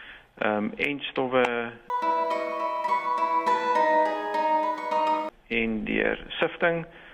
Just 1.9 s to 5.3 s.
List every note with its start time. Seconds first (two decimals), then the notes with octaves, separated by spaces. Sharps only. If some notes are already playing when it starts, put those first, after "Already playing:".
Already playing: B4
2.02 E4
2.30 D#5 C#6
2.60 E4
2.84 B5
2.88 B4 C#6
3.18 E4
3.46 B4 A5
3.75 D#4
4.05 G#4
4.34 D#4
4.63 B4
4.78 C#6
4.91 D#4 D#6
5.07 D#6